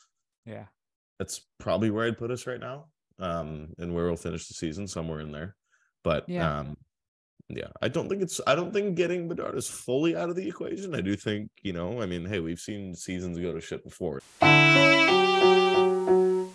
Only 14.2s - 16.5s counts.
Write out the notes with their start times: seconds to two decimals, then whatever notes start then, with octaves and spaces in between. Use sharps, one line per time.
14.42 D3 E4
14.75 C#4
15.08 F#3 G4
15.41 F#3
15.74 F#3
16.07 F#3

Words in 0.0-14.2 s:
yeah. That's probably where I'd put us right now. Um, and where we'll finish the season, somewhere in there. But Yeah. um, yeah, I don't think it's I don't think getting Bedard is fully out of the equation. I do think, you know, I mean, hey, we've seen seasons go to shit before,